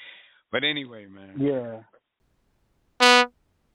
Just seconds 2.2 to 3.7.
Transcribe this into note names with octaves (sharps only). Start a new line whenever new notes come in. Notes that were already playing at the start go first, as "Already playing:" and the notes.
B3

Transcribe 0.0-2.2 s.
but anyway, man. Yeah.